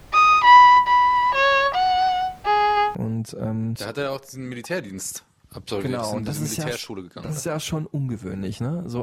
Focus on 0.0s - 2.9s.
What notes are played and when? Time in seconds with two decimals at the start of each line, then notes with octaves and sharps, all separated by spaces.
0.13 D#6
0.44 B5
0.87 B5
1.34 C#5
1.74 F#5
2.46 G#4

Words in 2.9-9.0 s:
Und ähm, Da hat er auch diesen Militärdienst absolviert, Genau, ist in und das diese ist ja- Militärschule gegangen. das ist ja schon ungewöhnlich, ne? So